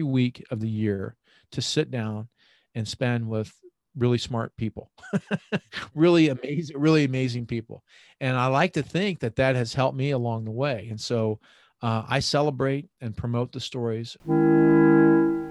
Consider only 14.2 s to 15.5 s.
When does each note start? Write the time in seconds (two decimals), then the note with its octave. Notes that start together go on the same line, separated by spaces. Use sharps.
14.26 D#3 G#3 C#4 E4